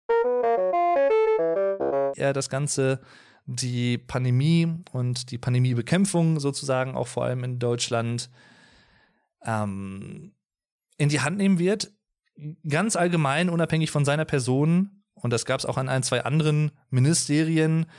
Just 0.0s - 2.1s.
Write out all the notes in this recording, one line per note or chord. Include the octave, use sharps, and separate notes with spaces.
A#4
B3
A#3
F#3
F4
C#4
A4
A4
E3
G3
C#2
C#3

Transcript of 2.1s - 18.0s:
er das Ganze die Pandemie und die Pandemiebekämpfung sozusagen auch vor allem in Deutschland ähm, in die Hand nehmen wird. Ganz allgemein, unabhängig von seiner Person. Und das gab es auch an ein, zwei anderen Ministerien